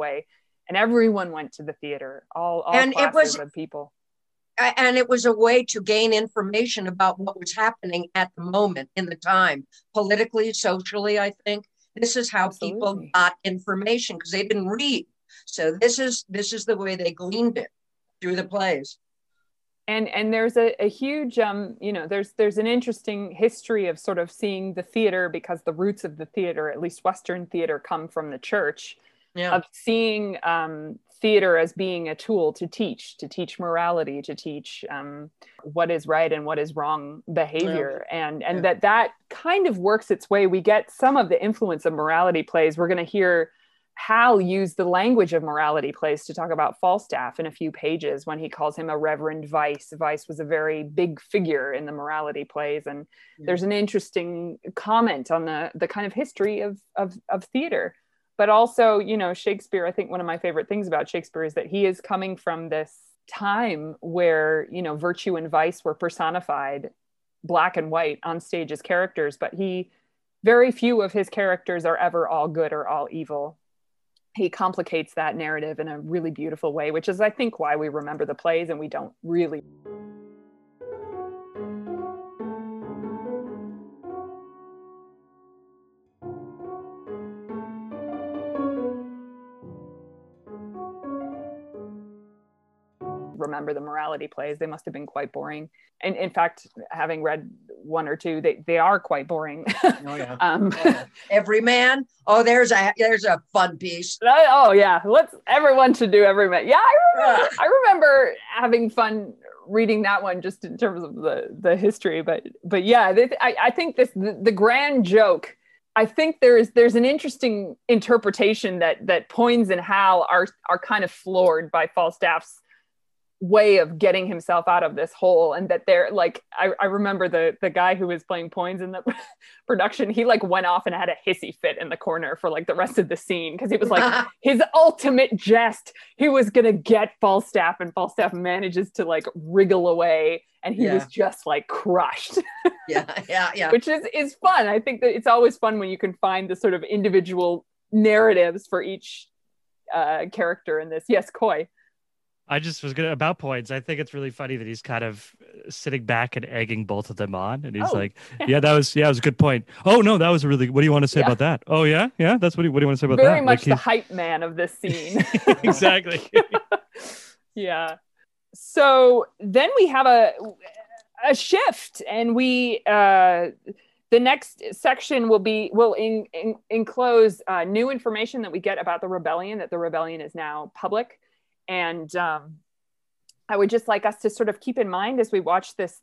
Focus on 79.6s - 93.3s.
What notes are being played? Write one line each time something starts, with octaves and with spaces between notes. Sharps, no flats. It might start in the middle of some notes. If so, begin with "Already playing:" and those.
Already playing: D2 D3
G#3 G#4
B4
A4
G#4
F#4
G#3 G#4
F4
F#4
A3 A4
D2 C#3 G#3 G#4
A3 A4
B3 B4
G#3 G#4
F4
F#4
D2 D3 F4
F4
F#4
G#3 G#4
A3 A4
D4 D5
F5
D4 D5
D4 D5
C#4 C#5
B3 B4
F2 D3
G#3 G#4
F#4
C#4 C#5
F5
D4 D5
G#3 G#4
D2 D3 F#4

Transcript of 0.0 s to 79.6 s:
way. And everyone went to the theater, all, all And it classes was- of people. And it was a way to gain information about what was happening at the moment in the time politically socially i think this is how people got information because they didn't read so this is this is the way they gleaned it through the plays and and there's a, a huge um you know there's there's an interesting history of sort of seeing the theater because the roots of the theater at least western theater come from the church yeah. of seeing um, theater as being a tool to teach to teach morality to teach um, what is right and what is wrong behavior. And and Yeah. that that kind of works its way. We get some of the influence of morality plays. We're going to hear Hal used the language of morality plays to talk about Falstaff in a few pages when he calls him a reverend vice. Vice was a very big figure in the morality plays, and Yeah. there's an interesting comment on the the kind of history of of, of theater. But also, you know, Shakespeare. I think one of my favorite things about Shakespeare is that he is coming from this time where you know virtue and vice were personified black and white on stage as characters, but he very few of his characters are ever all good or all evil he complicates that narrative in a really beautiful way, which is, I think, why we remember the plays and we don't really